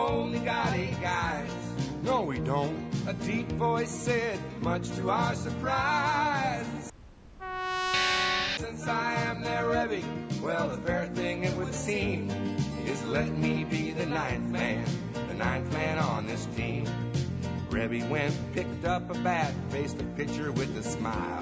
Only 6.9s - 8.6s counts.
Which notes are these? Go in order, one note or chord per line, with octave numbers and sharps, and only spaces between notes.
F#4
G3 C#4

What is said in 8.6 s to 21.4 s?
Since I am their Rebbe, well, the fair thing it would seem is let me be the ninth man, the ninth man on this team. Rebbe went, picked up a bat, faced the pitcher with a smile.